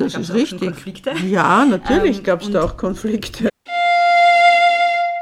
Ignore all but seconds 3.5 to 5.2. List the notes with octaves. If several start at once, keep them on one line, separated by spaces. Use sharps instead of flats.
F5